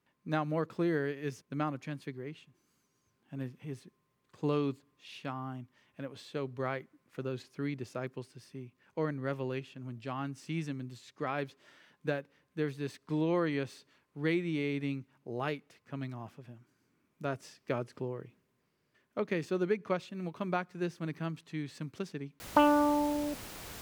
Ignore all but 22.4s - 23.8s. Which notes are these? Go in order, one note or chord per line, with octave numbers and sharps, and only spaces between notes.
D4